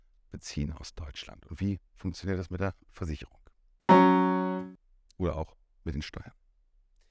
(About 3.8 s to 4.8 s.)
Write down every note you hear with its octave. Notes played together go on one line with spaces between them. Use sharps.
F#3 C#4